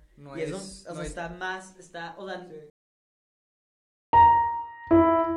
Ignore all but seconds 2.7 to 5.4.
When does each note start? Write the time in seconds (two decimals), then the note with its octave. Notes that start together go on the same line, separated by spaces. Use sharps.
4.13 A#5
4.91 E4